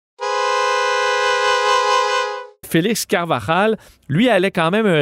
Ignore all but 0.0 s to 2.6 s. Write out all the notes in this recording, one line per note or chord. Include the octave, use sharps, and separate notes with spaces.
G#4 B4 C5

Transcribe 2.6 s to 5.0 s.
Félix Carvajal. Lui allait quand même un